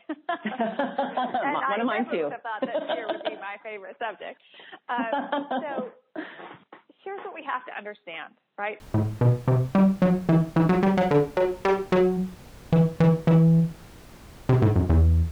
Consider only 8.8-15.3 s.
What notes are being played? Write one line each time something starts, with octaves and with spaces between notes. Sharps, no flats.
A2
B2
C3
G3
F#3
E3
E3
F#3
G3
F#3
D3
F#3
G3
F#3
E3
E3
E3
C3
A2
F#2
E2